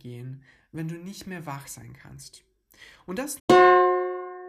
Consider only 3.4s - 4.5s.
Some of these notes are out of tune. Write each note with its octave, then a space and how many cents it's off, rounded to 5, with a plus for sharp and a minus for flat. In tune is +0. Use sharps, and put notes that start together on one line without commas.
F#4 -30 C5 +30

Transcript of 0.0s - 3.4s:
gehen, wenn du nicht mehr wach sein kannst. Und das